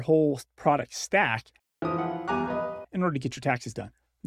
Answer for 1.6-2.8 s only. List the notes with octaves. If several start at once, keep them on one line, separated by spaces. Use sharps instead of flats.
E3 F3 D#6
E4 F4 F#5
E2 G3 G#5 A#5 D6 F#6
B4 D#5